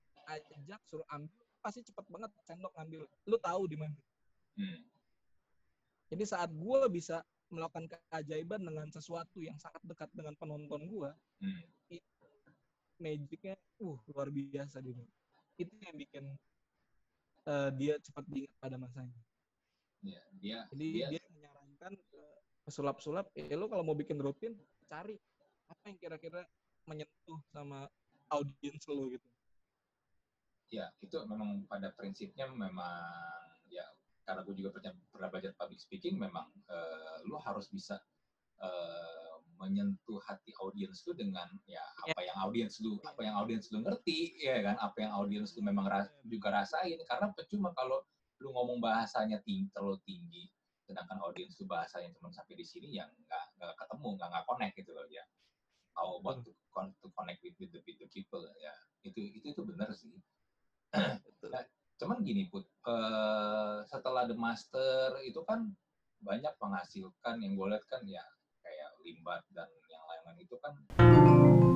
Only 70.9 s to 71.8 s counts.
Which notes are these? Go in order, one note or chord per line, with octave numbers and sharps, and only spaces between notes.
D#1 A#2 F3 D#4 F#4
B2 D3 D4 C5 A5
C4 D4 D5
G#3 A#5
C4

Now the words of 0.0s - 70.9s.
ajak suruh ambil, pasti cepet banget sendok ngambil. Lu tahu di mana. Hmm. Jadi saat gua bisa melakukan keajaiban dengan sesuatu yang sangat dekat dengan penonton gua, Hmm. Magicnya, uh luar biasa dia. Itu yang bikin eh, dia cepat diingat pada masanya. Ya, dia Jadi dia dia, nyaranin kan ke pesulap-sulap, ya lu kalau mau bikin rutin, cari apa yang kira-kira menyentuh sama audiens lu gitu. Ya, itu memang pada prinsipnya memang ya karena gue juga pernah, belajar public speaking, memang uh, lu harus bisa uh, menyentuh hati audiens lu dengan ya apa yang audiens lu apa yang audiens lu ngerti ya kan? Apa yang audiens lu memang ras, juga rasain. Karena percuma kalau lu ngomong bahasanya tinggi terlalu tinggi sedangkan audiens lu bahasanya cuma sampai di sini yang nggak nggak ketemu nggak nggak connect gitu loh ya. How about to, to connect with, with the, with the people ya. Itu itu itu benar sih. Nah, cuman gini put uh, setelah the master itu kan banyak menghasilkan yang gue lihat kan ya kayak limbat dan yang lain-lain itu kan